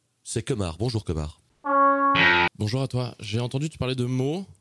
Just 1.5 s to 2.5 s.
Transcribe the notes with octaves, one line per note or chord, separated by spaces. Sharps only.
C#4 C#5
F2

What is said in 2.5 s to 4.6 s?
Bonjour à toi. J'ai entendu tu parler de mots.